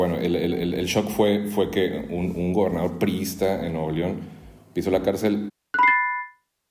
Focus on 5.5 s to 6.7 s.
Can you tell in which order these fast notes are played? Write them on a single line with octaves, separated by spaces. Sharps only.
F#6 B5 C7 A6